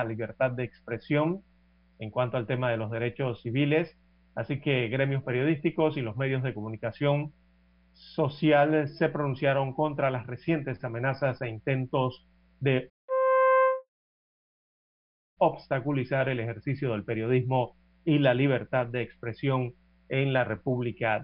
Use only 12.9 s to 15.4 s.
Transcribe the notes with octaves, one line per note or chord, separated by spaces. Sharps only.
C5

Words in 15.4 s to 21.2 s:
obstaculizar el ejercicio del periodismo y la libertad de expresión en la República